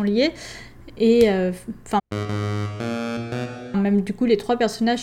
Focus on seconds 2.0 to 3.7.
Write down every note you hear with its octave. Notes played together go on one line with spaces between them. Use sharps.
G#2
G#2
A#2
B2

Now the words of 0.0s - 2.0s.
liés, et euh, enfin